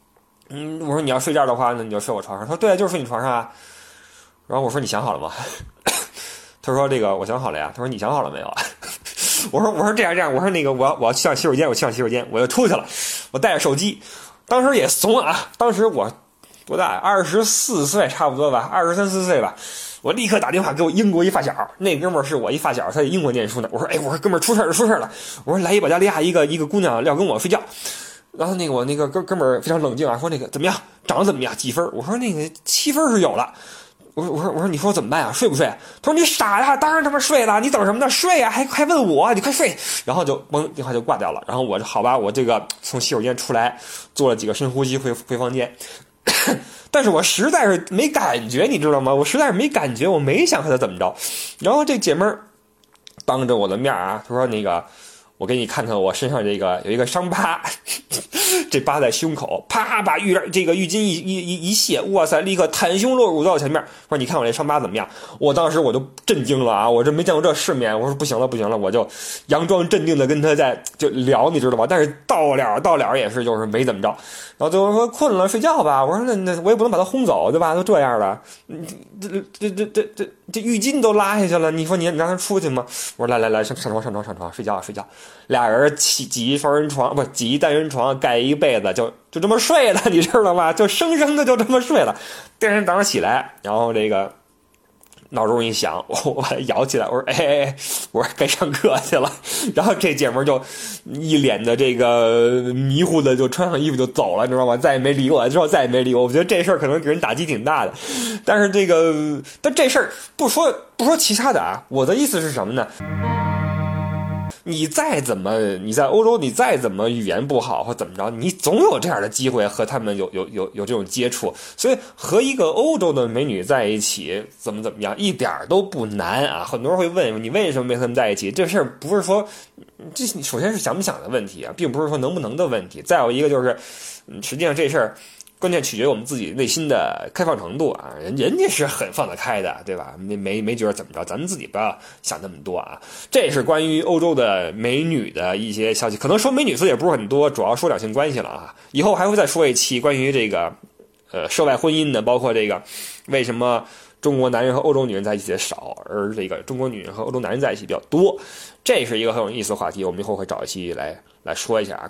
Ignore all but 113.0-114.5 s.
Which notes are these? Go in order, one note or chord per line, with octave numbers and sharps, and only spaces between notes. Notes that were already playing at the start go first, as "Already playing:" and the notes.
Already playing: G2 D#3
A#3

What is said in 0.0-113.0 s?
嗯，我说你要睡觉的话，那你就睡我床上。他说对，就是睡你床上啊。然后我说你想好了吗？他说这个我想好了呀。他说你想好了没有？我说我说这样这样，我说那个我要我要去上洗手间，我去上洗手间，我就出去了，我带着手机。当时也怂啊！当时我多大？二十四岁差不多吧，二十三四岁吧。我立刻打电话给我英国一发小，那哥们儿是我一发小，他在英国念书呢。我说：“哎，我说哥们儿出事儿了，出事儿了！我说来一保加利亚一个一个姑娘要跟我睡觉。”然后那个我那个哥哥们儿非常冷静啊，说：“那个怎么样？长得怎么样？几分？”我说：“那个七分是有了。”我说：“我说我说你说我怎么办啊？睡不睡？”他说：“你傻呀，当然他妈睡了！你等什么呢？睡呀！还还问我？你快睡！”然后就嘣，电话就挂掉了。然后我就好吧，我这个从洗手间出来，做了几个深呼吸，回回房间。但是我实在是没感觉，你知道吗？我实在是没感觉，我没想和他怎么着。然后这姐们儿当着我的面啊，她说：“那个，我给你看看我身上这个有一个伤疤。”这疤在胸口，啪把浴这个浴巾一一一一卸，哇塞，立刻袒胸露乳到我前面，说你看我这伤疤怎么样？我当时我就震惊了啊，我这没见过这世面，我说不行了不行了，我就佯装镇定的跟他在就聊，你知道吗？但是到了到了也是就是没怎么着，然后最后说困了睡觉吧，我说那那我也不能把他轰走对吧？都这样了，这这这这这这浴巾都拉下去了，你说你你让他出去吗？我说来来来上上床上床上床睡觉睡觉，俩人挤挤一双人床不挤一单人床盖一。被子就就这么睡了， 你知道吗？就生生的就这么睡了。第二天早上起来，然后这个。闹钟一响，我 我把它摇起来，我说：“哎哎哎，我说该上课去了。”然后这姐们儿就一脸的这个迷糊的，就穿上衣服就走了，你知道吗？再也没理我，之后再也没理我。我觉得这事儿可能给人打击挺大的。但是这个，但这事儿不说不说其他的啊，我的意思是什么呢？